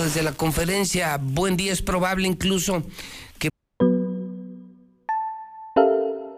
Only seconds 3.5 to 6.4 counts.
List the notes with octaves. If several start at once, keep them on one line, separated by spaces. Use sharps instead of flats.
F#3 B3 B4
A5
C#4 G4 A4 A#4 E5 F5